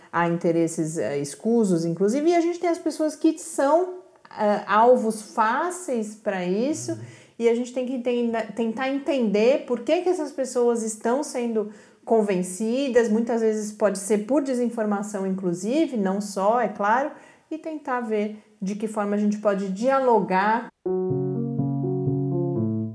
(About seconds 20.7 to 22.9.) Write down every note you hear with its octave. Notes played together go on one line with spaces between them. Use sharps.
F#3
C#3
A#3
C#3
F#3
C#3
F3
A2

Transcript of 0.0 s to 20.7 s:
a interesses uh, escusos, inclusive, e a gente tem as pessoas que são alvos fáceis para isso, e a gente tem que tentar entender por que, que essas pessoas estão sendo convencidas, muitas vezes pode ser por desinformação, inclusive, não só, é claro, e tentar ver de que forma a gente pode dialogar